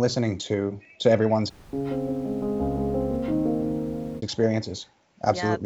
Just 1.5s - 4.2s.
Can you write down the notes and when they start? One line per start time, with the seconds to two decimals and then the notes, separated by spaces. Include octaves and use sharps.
1.73 C#3
1.91 C4
2.07 C4
2.25 G#3
2.42 G#3
2.59 C#2
2.76 G#3
2.94 C4
3.10 A#3
3.28 D#3
3.45 A#3
3.62 D#3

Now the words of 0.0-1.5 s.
listening to to everyone's